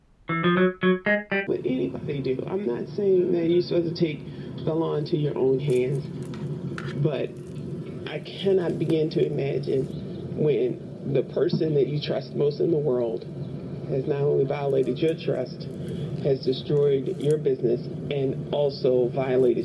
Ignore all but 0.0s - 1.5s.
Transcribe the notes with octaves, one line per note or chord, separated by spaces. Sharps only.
E3
F3
F#3
F#3
G#3
G3